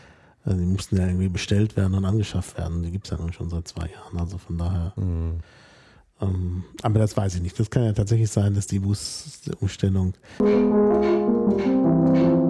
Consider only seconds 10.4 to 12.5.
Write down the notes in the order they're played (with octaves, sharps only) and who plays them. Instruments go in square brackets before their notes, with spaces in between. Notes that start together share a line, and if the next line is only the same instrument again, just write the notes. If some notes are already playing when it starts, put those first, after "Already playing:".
Already playing: [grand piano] G#3 B3
B3
G#3
F4
F4
A#3
G3
C4
E3
C4
F3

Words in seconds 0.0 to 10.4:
Also die mussten ja irgendwie bestellt werden und angeschafft werden. Die gibt es ja nun schon seit zwei Jahren, also von daher. Mhm. Ähm, aber das weiß ich nicht. Das kann ja tatsächlich sein, dass die Busumstellung